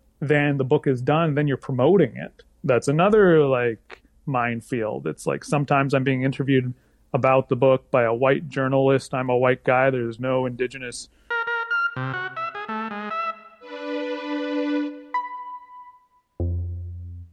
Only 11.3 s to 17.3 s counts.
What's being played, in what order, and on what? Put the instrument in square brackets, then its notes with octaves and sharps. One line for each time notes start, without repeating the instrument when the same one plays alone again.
[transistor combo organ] A#4
A#4
F6
C3
F#4
E5
G#4
A3
G#3
E5
[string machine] D4 B4
[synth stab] B5
F2